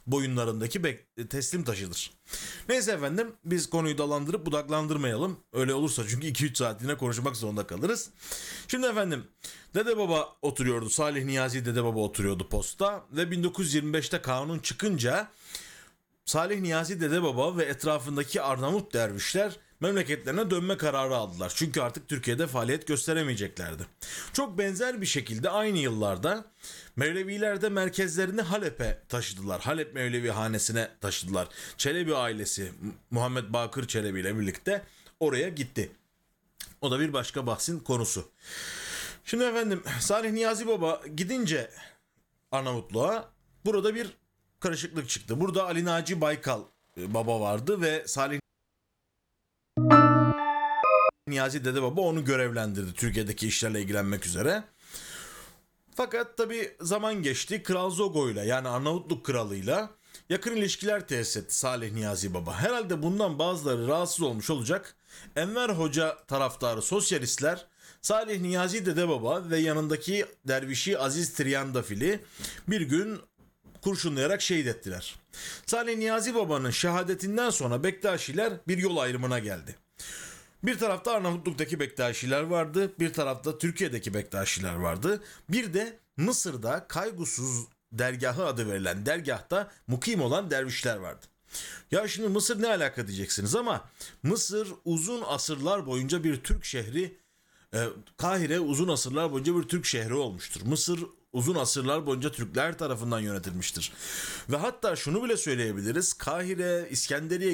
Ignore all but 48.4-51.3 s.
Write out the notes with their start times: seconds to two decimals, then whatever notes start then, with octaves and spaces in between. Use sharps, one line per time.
49.77 B2 D#4
49.90 D4 E6
50.38 A5
50.84 C5 D#5 D#6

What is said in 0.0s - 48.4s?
boyunlarındaki teslim taşıdır. Neyse efendim biz konuyu dalandırıp budaklandırmayalım. Öyle olursa çünkü 2-3 saatliğine konuşmak zorunda kalırız. Şimdi efendim Dede Baba oturuyordu. Salih Niyazi Dede Baba oturuyordu posta ve 1925'te kanun çıkınca Salih Niyazi Dede Baba ve etrafındaki Arnavut dervişler memleketlerine dönme kararı aldılar. Çünkü artık Türkiye'de faaliyet gösteremeyeceklerdi. Çok benzer bir şekilde aynı yıllarda Mevleviler de merkezlerini Halep'e taşıdılar. Halep Mevlevi hanesine taşıdılar. Çelebi ailesi Muhammed Bakır Çelebi ile birlikte oraya gitti. O da bir başka bahsin konusu. Şimdi efendim Salih Niyazi Baba gidince Arnavutluğa burada bir karışıklık çıktı. Burada Ali Naci Baykal e, baba vardı ve Salih